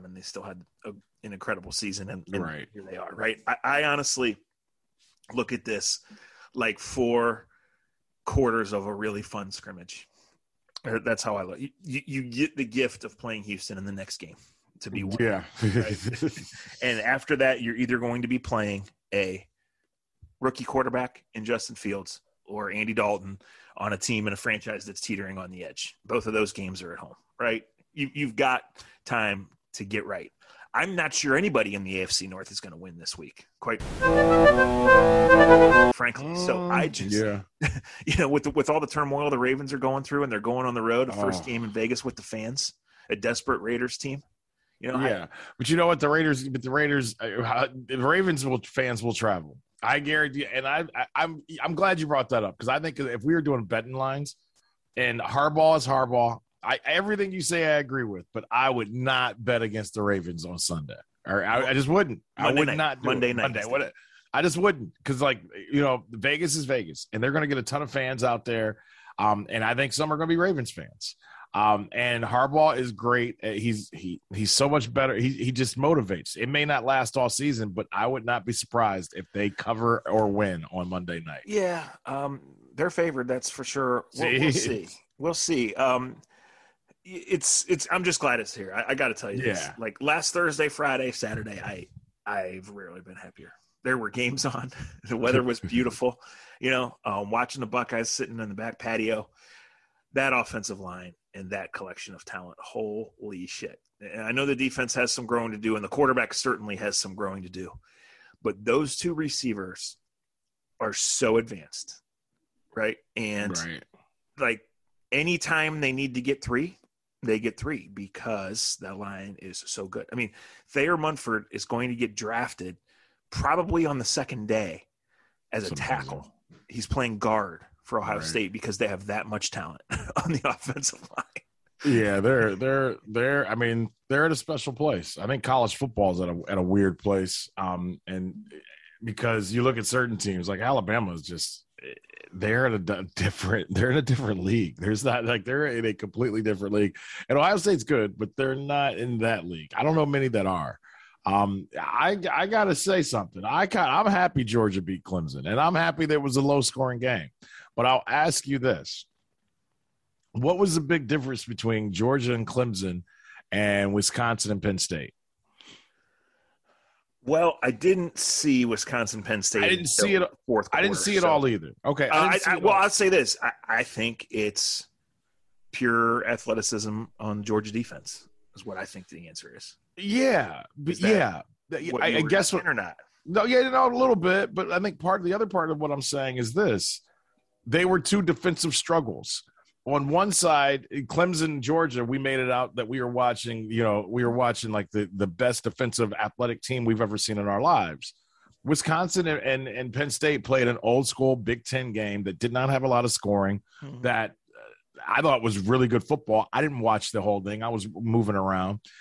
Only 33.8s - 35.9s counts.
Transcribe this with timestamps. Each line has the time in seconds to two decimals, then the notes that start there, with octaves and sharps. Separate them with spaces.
34.02 A2 E3 C5
34.16 D5
34.30 E5
34.44 B2 D5
34.58 C5
34.86 A2 E3 C5
35.28 A2 E3 C5
35.39 D5
35.50 B4
35.60 B4
35.70 B2 C5